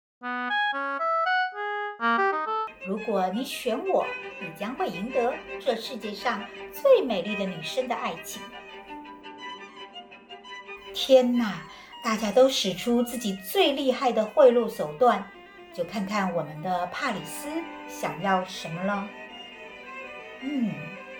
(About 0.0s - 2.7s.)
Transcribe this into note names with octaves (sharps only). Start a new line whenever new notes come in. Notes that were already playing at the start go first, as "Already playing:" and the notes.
B3
G#5
C#4
E5
F#5
G#4
A#3
G4
D#4
A4